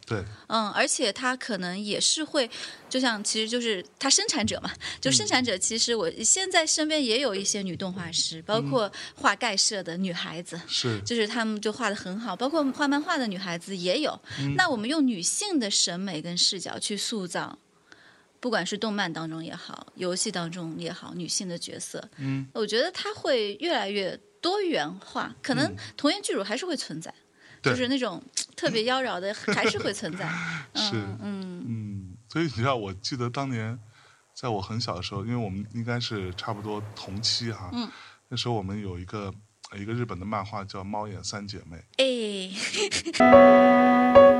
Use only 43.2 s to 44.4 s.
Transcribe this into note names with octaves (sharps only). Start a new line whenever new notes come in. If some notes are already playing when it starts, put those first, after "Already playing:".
Already playing: B3 E5
C#5
C#5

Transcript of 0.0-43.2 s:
对，嗯，而且它可能也是会，就像其实就是它生产者嘛，就生产者。其实我现在身边也有一些女动画师，包括画盖社的女孩子，是就是她们就画的很好，包括画漫画的女孩子也有。那我们用女性的审美跟视角去塑造。不管是动漫当中也好，游戏当中也好，女性的角色，嗯，我觉得它会越来越多元化。可能童颜巨乳还是会存在，嗯就是那种特别妖娆的还是会存在。是嗯嗯嗯，所以你知道，我记得当年在我很小的时候，因为我们应该是差不多同期哈，嗯，那时候我们有一个一个日本的漫画叫《猫眼三姐妹》，哎，